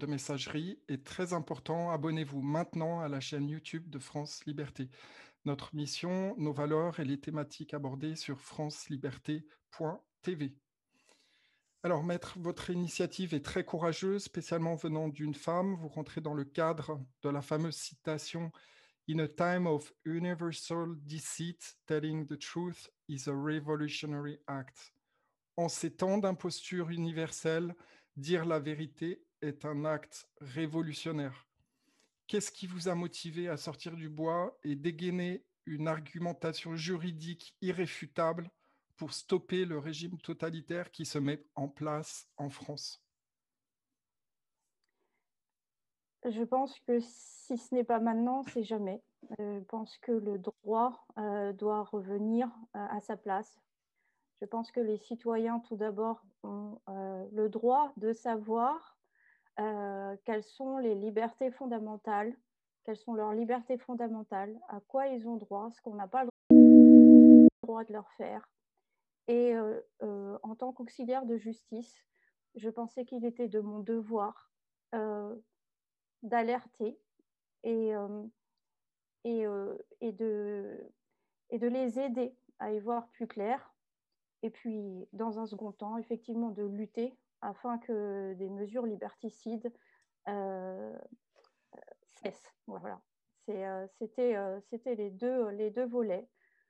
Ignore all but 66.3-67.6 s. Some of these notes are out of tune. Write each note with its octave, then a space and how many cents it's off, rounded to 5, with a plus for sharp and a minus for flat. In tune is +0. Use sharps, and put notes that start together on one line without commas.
B3 -30 D#4 +0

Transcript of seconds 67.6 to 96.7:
droit de leur faire, et euh, euh, en tant qu'auxiliaire de justice, je pensais qu'il était de mon devoir euh, d'alerter et, et, et, de, et de les aider à y voir plus clair. Et puis, dans un second temps, effectivement, de lutter afin que des mesures liberticides cessent. Voilà. C'était les, deux, les deux volets.